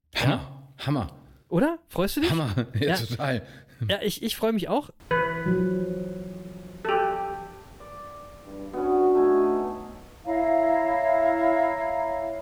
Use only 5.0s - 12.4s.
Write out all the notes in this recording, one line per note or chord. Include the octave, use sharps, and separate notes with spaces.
E3 B4
F3 F#3
G4 A4
D5
E2 G2 G3
B3 C#4 D4 F#4
A3 D#4 G#5
E4 C#5 F5 A#5